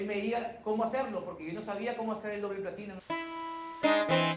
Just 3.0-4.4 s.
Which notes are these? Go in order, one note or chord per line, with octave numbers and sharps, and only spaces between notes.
E4
G#3 D4 D#4
E3 C4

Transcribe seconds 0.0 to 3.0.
él me diga cómo hacerlo, porque yo no sabía cómo hacer el doble platino en